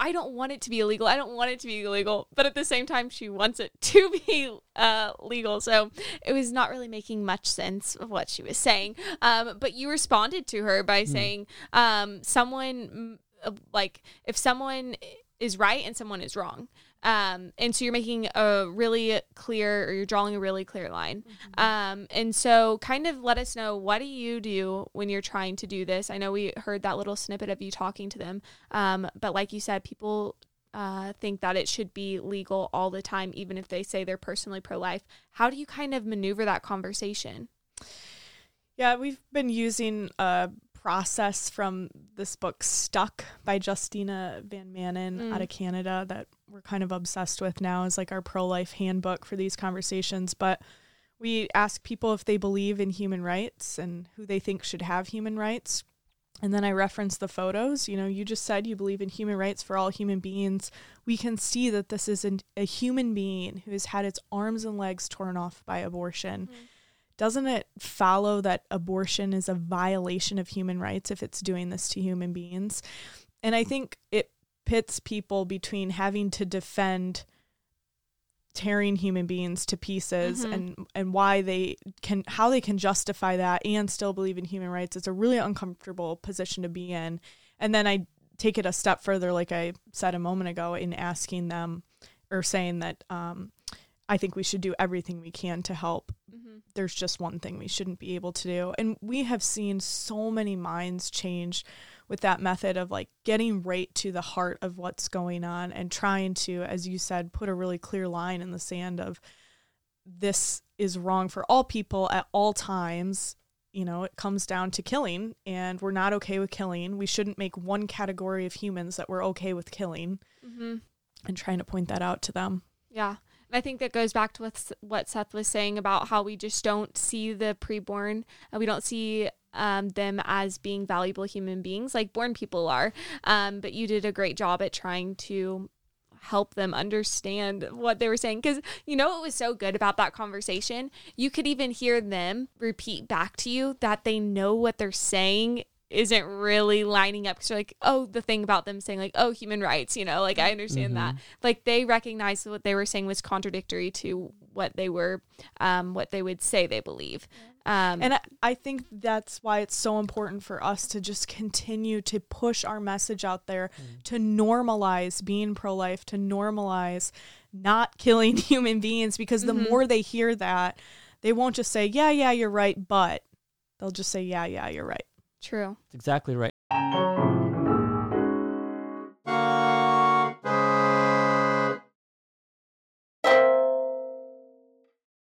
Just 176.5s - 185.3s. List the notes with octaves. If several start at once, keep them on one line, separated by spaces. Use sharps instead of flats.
C#3 G5 G#5 A#5 E7
F#3 C#5 A#5 G7
A2 C3 E3 F3 G#3 B5
E2 C#3 E3
A#1 D#2 G#2 E6
G#3 C#4 D#4 F#4 B4
D3 A#3 F#4 F5 F#5 C#6
C#3 G#3 G#4 B4 C5
A#3 C4 C5 E5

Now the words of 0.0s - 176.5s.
I don't want it to be illegal. I don't want it to be illegal. But at the same time, she wants it to be uh, legal. So it was not really making much sense of what she was saying. Um, but you responded to her by mm. saying, um, someone, like, if someone is right and someone is wrong. Um, and so you're making a really clear, or you're drawing a really clear line. Mm-hmm. Um, and so kind of let us know what do you do when you're trying to do this? I know we heard that little snippet of you talking to them, um, but like you said, people uh, think that it should be legal all the time, even if they say they're personally pro life. How do you kind of maneuver that conversation? Yeah, we've been using a process from this book Stuck by Justina Van Manen mm. out of Canada that we're kind of obsessed with now is like our pro life handbook for these conversations. But we ask people if they believe in human rights and who they think should have human rights. And then I reference the photos. You know, you just said you believe in human rights for all human beings. We can see that this is an, a human being who has had its arms and legs torn off by abortion. Mm-hmm. Doesn't it follow that abortion is a violation of human rights if it's doing this to human beings? And I think it pits people between having to defend tearing human beings to pieces mm-hmm. and and why they can how they can justify that and still believe in human rights it's a really uncomfortable position to be in and then i take it a step further like i said a moment ago in asking them or saying that um, i think we should do everything we can to help mm-hmm. there's just one thing we shouldn't be able to do and we have seen so many minds change with that method of like getting right to the heart of what's going on and trying to, as you said, put a really clear line in the sand of this is wrong for all people at all times. You know, it comes down to killing, and we're not okay with killing. We shouldn't make one category of humans that we're okay with killing mm-hmm. and trying to point that out to them. Yeah. I think that goes back to what Seth was saying about how we just don't see the preborn. We don't see um, them as being valuable human beings like born people are. Um, but you did a great job at trying to help them understand what they were saying because you know what was so good about that conversation you could even hear them repeat back to you that they know what they're saying isn't really lining up because you're like, oh, the thing about them saying like, oh, human rights, you know, like I understand mm-hmm. that. Like they recognized what they were saying was contradictory to what they were, um, what they would say they believe. Um, and I, I think that's why it's so important for us to just continue to push our message out there mm-hmm. to normalize being pro life, to normalize not killing human beings, because the mm-hmm. more they hear that, they won't just say, yeah, yeah, you're right, but they'll just say, yeah, yeah, you're right. True. That's exactly right.